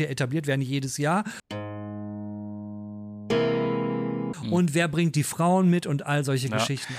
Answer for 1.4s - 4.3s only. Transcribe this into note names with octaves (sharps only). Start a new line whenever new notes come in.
G#2
C3 E3 G#3 A#3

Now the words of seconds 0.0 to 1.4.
ja etabliert werden jedes Jahr.